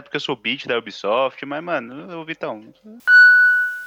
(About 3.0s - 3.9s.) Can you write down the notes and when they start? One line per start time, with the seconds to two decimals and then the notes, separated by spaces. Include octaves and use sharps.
3.08 F#6